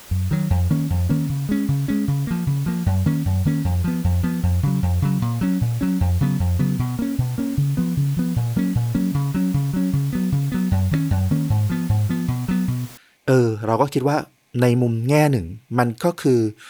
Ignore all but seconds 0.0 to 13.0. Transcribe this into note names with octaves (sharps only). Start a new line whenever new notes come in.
F#2
D#3 F#3
F2
D#3 A#3 C#4
F2
D#3 A#3 C#4
C#3
G#3 C#4
C#3
G#3 C#4
C#3
F3 A#3
C#3
F3 A#3
F#2
D#3 A#3 C#4
F#2
D#3 A#3 C#4
F2
F3 B3
F2
F3 B3
F2
C#3 F#3
F2
C#3 F#3
A#2
F#3 C#4
A#2
F#3 C#4
F2
C#3 F#3 B3
F2
C#3 F#3 B3
B2
A#3 C#4
B2
A#3 C#4
C#3
F3 B3
C#3
F3 B3
A#2
F#3 A#3 C#4
A#2
F#3 A#3 C#4
C#3
F#3 C#4
C#3
F#3 C#4
C#3
F#3 B3
C#3
F#3 B3
F#2
D#3 A#3 C#4
F#2
D#3 A#3 C#4
G#2
F3 B3
G#2
F3 B3
B2
F#3 B3
B2